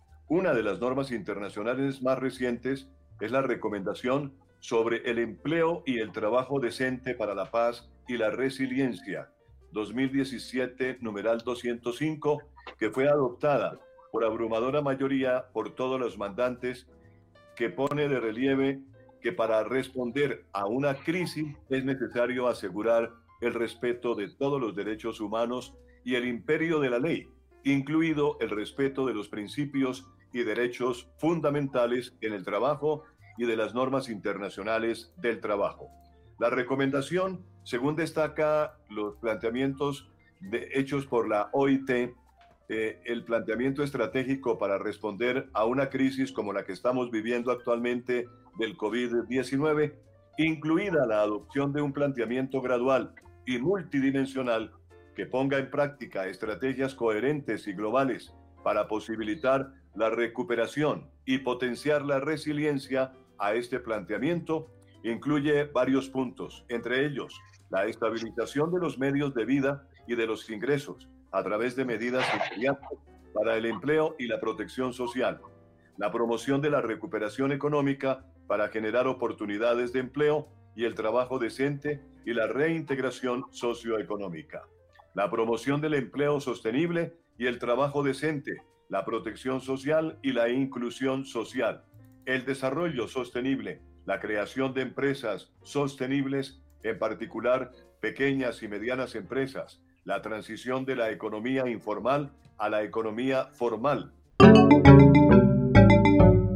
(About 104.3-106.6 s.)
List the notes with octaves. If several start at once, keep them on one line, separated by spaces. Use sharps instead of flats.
F#2 C#3 F#3 A3 G4
F#4
D4
E2 C#3 G3 C#4
D4
D4
C#2 B2 G3
A1 A2 G3 C#4
D4
D4
A1 G2 F#3